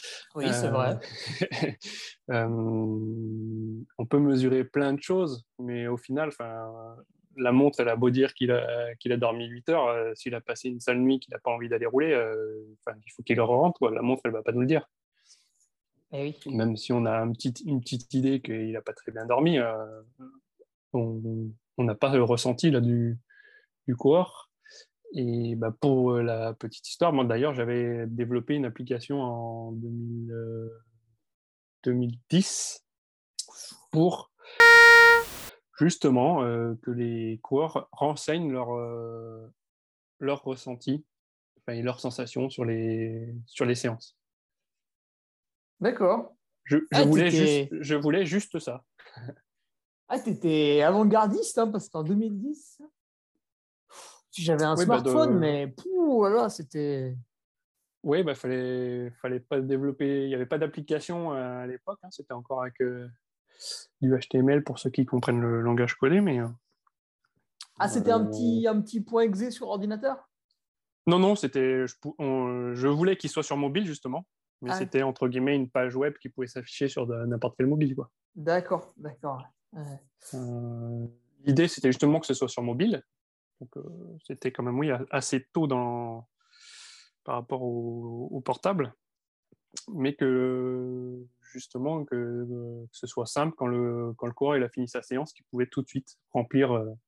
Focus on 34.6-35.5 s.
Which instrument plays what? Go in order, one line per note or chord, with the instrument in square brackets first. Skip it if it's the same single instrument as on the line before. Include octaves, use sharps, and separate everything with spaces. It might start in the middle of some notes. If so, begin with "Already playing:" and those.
Already playing: [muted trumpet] A#4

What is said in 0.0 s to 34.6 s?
Oui, c'est vrai. Euh, on peut mesurer plein de choses, mais au final, la montre, elle a beau dire qu'il a, qu'il a dormi 8 heures. Euh, s'il a passé une sale nuit, qu'il n'a pas envie d'aller rouler, euh, il faut qu'il rentre. La montre, elle ne va pas nous le dire. Eh Même si on a une petite idée qu'il n'a pas très bien dormi, on n'a pas le ressenti là, du, du coureur. Et bah, pour euh, la petite histoire, moi d'ailleurs, j'avais développé une application en 2010 euh, pour